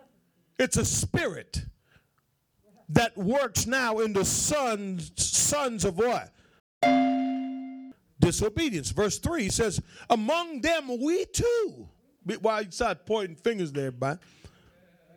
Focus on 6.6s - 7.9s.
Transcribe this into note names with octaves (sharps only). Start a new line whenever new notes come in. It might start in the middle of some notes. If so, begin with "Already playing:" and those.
C4 D5 F5